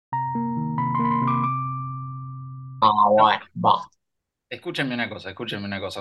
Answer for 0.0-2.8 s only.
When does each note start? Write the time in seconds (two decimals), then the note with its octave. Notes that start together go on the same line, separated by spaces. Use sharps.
0.12 C3 A#5
0.35 A#3
0.57 D#3
0.78 C3 B5
0.95 A#3 C6
1.05 B5
1.11 C6
1.22 C3
1.28 D6
1.43 D6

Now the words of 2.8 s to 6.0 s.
Ah, bueno. Escúchenme una cosa, escúchenme una cosa.